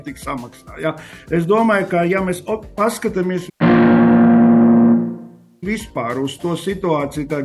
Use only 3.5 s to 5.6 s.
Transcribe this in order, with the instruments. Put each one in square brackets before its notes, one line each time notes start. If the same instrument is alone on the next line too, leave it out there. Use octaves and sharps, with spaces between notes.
[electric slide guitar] E2 A#2 F3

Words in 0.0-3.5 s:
tik samaksā. Ja. Es domāju, ka ja mēs paskatāmies